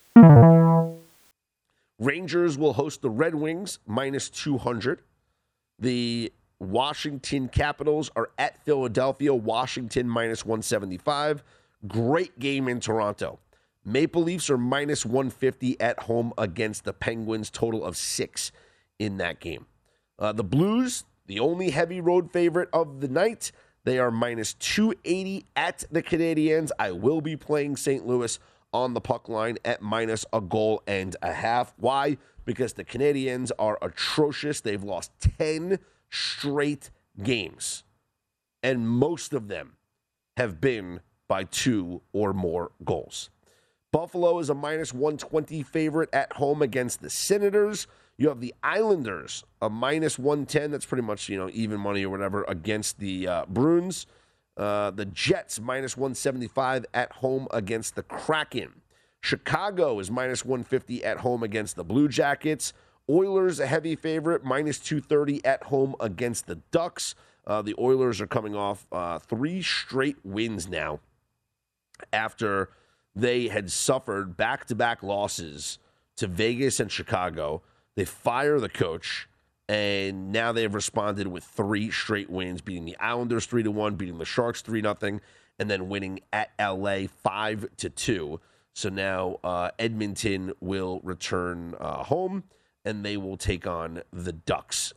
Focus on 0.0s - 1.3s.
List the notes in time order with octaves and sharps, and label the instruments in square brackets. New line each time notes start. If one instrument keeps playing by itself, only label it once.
[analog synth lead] A#3
E3
D3
A#2
E3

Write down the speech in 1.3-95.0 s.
Rangers will host the Red Wings minus 200. The Washington Capitals are at Philadelphia, Washington minus 175. Great game in Toronto. Maple Leafs are minus 150 at home against the Penguins, total of six in that game. Uh, the Blues, the only heavy road favorite of the night, they are minus 280 at the Canadiens. I will be playing St. Louis on the puck line at minus a goal and a half. Why? Because the Canadiens are atrocious. They've lost 10 straight games, and most of them have been by two or more goals. Buffalo is a minus 120 favorite at home against the Senators. You have the Islanders, a minus 110. That's pretty much, you know, even money or whatever against the uh, Bruins. Uh, the Jets, minus 175 at home against the Kraken. Chicago is minus 150 at home against the Blue Jackets. Oilers, a heavy favorite, minus 230 at home against the Ducks. Uh, the Oilers are coming off uh, three straight wins now after they had suffered back to back losses to Vegas and Chicago. They fire the coach, and now they've responded with three straight wins, beating the Islanders three to one, beating the Sharks three nothing, and then winning at LA five to two. So now uh, Edmonton will return uh, home, and they will take on the Ducks.